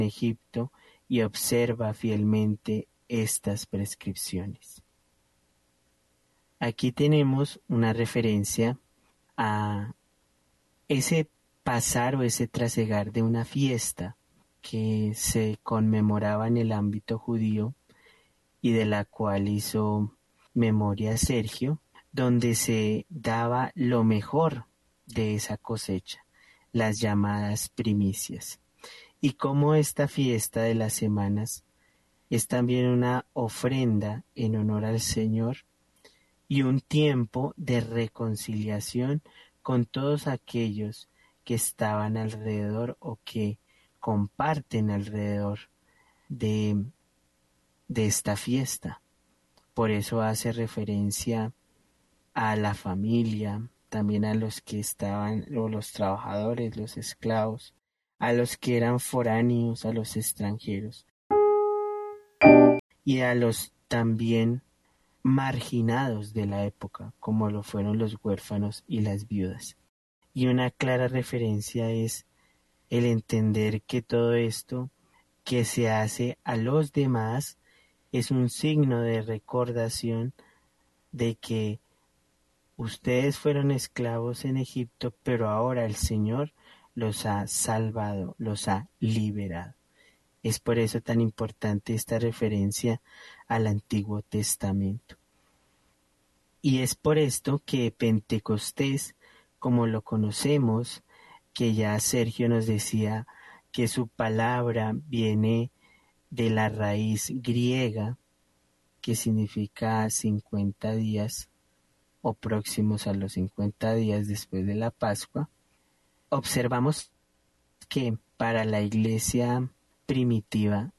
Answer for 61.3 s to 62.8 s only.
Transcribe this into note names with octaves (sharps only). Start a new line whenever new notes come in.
G#4
B2 D4 G4 D#5 D7